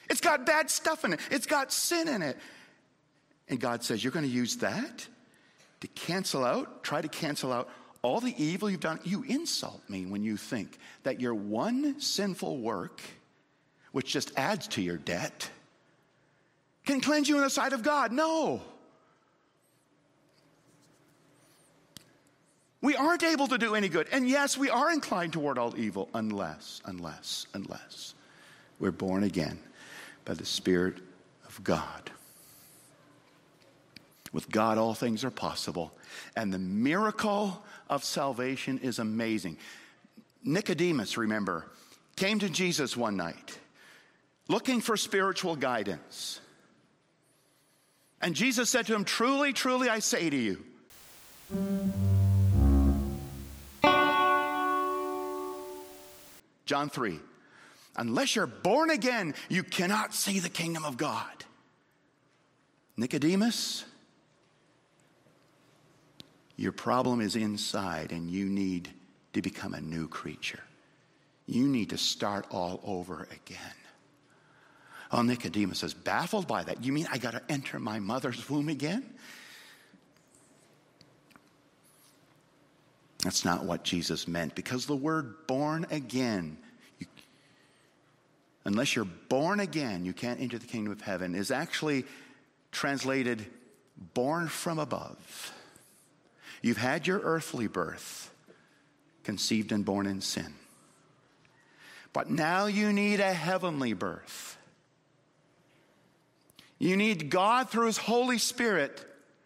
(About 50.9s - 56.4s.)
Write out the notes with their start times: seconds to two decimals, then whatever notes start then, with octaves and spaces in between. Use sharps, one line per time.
51.51 G3
51.90 G2
52.55 C#2
53.84 D4 F#4